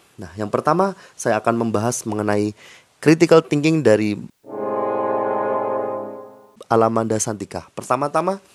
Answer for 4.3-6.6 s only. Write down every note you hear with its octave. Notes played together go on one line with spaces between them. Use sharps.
A2 C3 G#3 D4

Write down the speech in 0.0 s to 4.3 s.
Nah, yang pertama saya akan membahas mengenai critical thinking dari